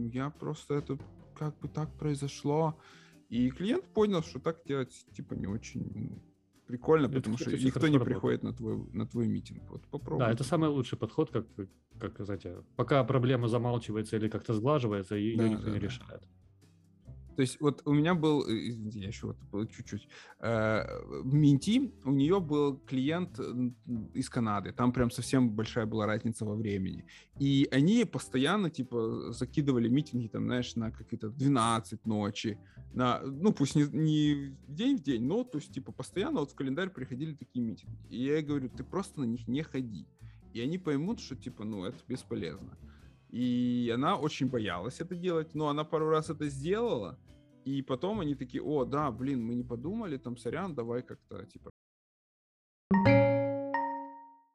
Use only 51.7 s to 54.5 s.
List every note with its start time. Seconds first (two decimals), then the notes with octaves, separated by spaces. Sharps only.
52.91 G3 A#5
53.06 A#2 C#4 C7 D7
53.74 A#5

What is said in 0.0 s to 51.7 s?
я просто это как бы так произошло. И клиент понял, что так делать, типа, не очень ну, прикольно, Это, потому кстати, что никто не работает. приходит на твой, на твой митинг. Вот попробуй. Да, это самый лучший подход, как, как знаете, пока проблема замалчивается или как-то сглаживается, ее Да, никто да, не да. решает. То есть вот у меня был, э, извините, я еще вот чуть-чуть, э, Минти у нее был клиент из Канады, там прям совсем большая была разница во времени. И они постоянно, типа, закидывали митинги, там, знаешь, на какие-то 12 ночи, на, ну, пусть не, не день в день, но, то есть, типа, постоянно вот в календарь приходили такие митинги. И я ей говорю, ты просто на них не ходи. И они поймут, что, типа, ну, это бесполезно. И она очень боялась это делать, но она пару раз это сделала, и потом они такие, о, да, блин, мы не подумали, там, сорян, давай как-то, типа,